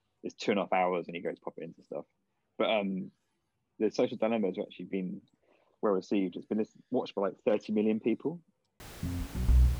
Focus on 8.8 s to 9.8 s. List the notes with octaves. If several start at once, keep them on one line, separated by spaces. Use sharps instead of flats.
F2
C#4
B1
B1
D#2